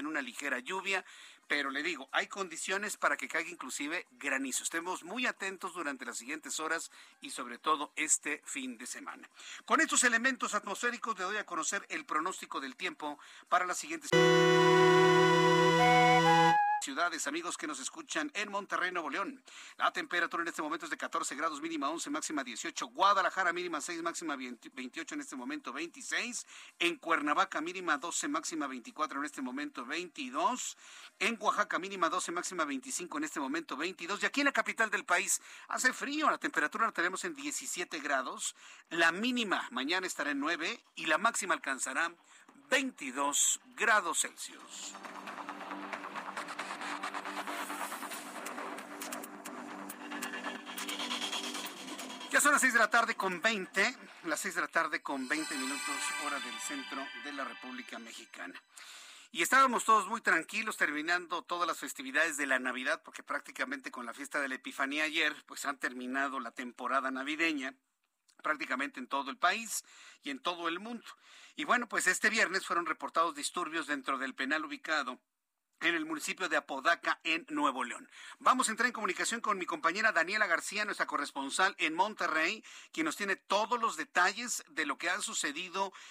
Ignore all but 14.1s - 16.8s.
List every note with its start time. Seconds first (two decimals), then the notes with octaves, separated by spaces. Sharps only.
14.13 E3 F#4 B4 B5
15.78 F#5
16.25 G#5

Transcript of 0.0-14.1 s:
en una ligera lluvia, pero le digo, hay condiciones para que caiga inclusive granizo. Estemos muy atentos durante las siguientes horas y sobre todo este fin de semana. Con estos elementos atmosféricos le doy a conocer el pronóstico del tiempo para las siguientes